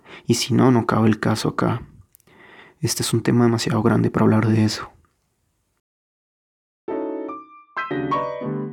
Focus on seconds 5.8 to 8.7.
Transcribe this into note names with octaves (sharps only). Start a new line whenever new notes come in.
C#4 D#4 E4 F#4 A4
D6
C6 E6 G6 B6 D#7
D#2 C#3 F#3 D4 F#4 A#6
B4 D5 D#5 A#5 B5 C#6
D3 G3 A3 B3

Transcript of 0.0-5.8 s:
Y si no, no cabe el caso acá. Este es un tema demasiado grande para hablar de eso.